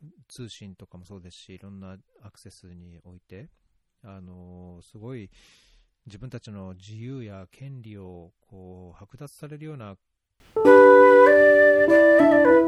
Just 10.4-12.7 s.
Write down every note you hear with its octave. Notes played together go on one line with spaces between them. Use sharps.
A4
D4 G4 B4
D5
E4 D5
D4 E5
D5
B4
E4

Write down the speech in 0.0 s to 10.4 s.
通信とかもそうですし、いろんなアクセスにおいて、あのーすごい自分たちの自由や権利をこう剥奪されるような